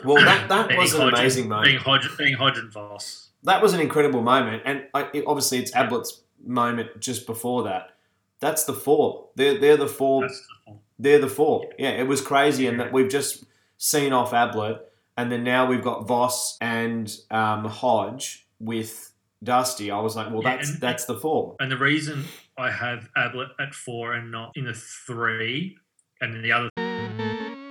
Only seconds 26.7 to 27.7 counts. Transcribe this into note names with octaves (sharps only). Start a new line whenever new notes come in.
F#3 A#3 A#4
A2
A3 A#3 A4
C#4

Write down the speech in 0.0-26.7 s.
well that that was an amazing moment. Being Hodge, being Voss. that was an incredible moment, and I, it, obviously it's Ablett's moment just before that. That's the four. They're they're the four. That's the one. They're the four. Yeah, it was crazy, and that we've just seen off Ablett, and then now we've got Voss and um, Hodge with Dusty. I was like, well, Yeah, that's and- that's the four. And the reason I have Ablett at four and not in the three, and then the other